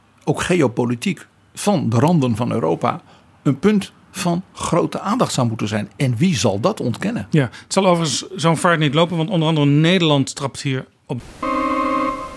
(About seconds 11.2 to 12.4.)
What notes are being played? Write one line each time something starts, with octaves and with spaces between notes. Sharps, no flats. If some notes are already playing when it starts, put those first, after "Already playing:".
C4 C#4 D#4 C5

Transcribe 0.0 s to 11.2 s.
ook geopolitiek, van de randen van Europa een punt van grote aandacht zou moeten zijn. En wie zal dat ontkennen? Ja, het zal overigens zo'n vaart niet lopen, want onder andere Nederland trapt hier op